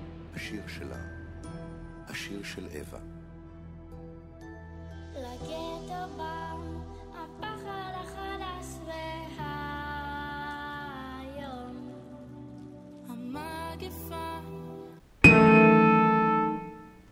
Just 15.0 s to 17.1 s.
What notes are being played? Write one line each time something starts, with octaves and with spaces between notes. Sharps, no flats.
D#3 E3 F#3 A3 C#4 A4 D#7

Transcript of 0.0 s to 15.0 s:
השיר שלה, השיר של אווה. לגטו בא